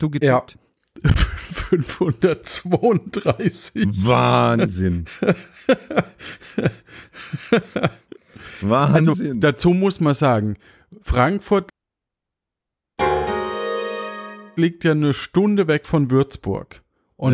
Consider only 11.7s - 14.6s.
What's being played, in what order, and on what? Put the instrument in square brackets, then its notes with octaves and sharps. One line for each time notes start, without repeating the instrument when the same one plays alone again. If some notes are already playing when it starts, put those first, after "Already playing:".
[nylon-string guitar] D2 [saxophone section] G#2 [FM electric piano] A3 A#4 C5 [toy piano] F#4 G4 G#5
[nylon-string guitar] G#3 [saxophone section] D#4 C#5 D#5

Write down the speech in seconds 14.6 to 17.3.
liegt ja eine Stunde weg von Würzburg. Und